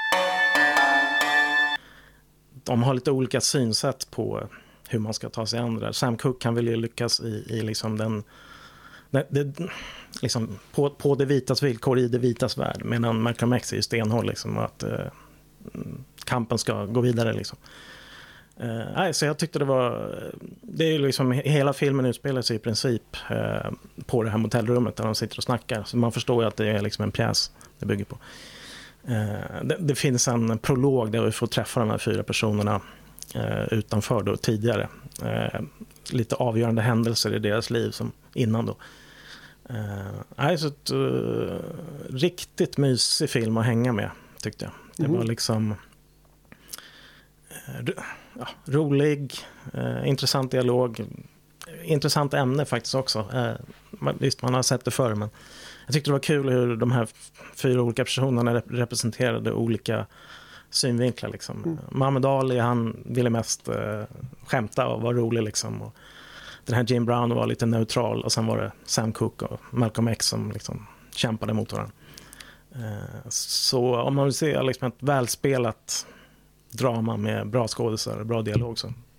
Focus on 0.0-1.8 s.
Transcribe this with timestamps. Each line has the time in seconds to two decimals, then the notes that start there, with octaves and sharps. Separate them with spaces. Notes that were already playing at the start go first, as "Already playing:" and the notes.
Already playing: A5
0.12 F#3
0.55 D3
0.77 C#3
1.21 D3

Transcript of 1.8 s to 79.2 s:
de har lite olika synsätt på hur man ska ta sig an det där. Sam Cooke han vill ju lyckas i, i liksom den, det, liksom på, på det vitas villkor i det vitas värld. Medan Malcolm X är ju stenhård liksom att eh, kampen ska gå vidare liksom. Eh, så jag tyckte det var... Det är ju liksom, hela filmen utspelar sig i princip eh, på det här motellrummet där de sitter och snackar. Så man förstår ju att det är liksom en pjäs det bygger på. Eh, det, det finns en prolog där vi får träffa de här fyra personerna utanför då tidigare. Eh, lite avgörande händelser i deras liv som innan då. Eh, så ett, eh, riktigt mysig film att hänga med tyckte jag. Det Mhm. var liksom eh, ja, rolig, eh, intressant dialog. Intressant ämne faktiskt också. Eh, man, visst, man har sett det förr, men jag tyckte det var kul hur de här fyra olika personerna rep- representerade olika synvinklar. Liksom. Mm. Muhammad Ali, han ville mest eh, skämta och vara rolig. Liksom. Och den här Jim Brown var lite neutral och sen var det Sam Cooke och Malcolm X som liksom kämpade mot varandra. Eh, så om man vill se liksom ett välspelat drama med bra skådisar och bra dialog så